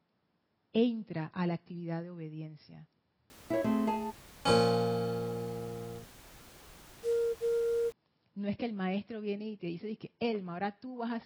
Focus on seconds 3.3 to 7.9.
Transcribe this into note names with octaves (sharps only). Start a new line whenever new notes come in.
E4 C#5
A3 C4 G#4
G#4 A5
A#2 F3 C#4
A#4
A#4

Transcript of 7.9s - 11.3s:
No es que el maestro viene y te dice, que Elma, ahora tú vas a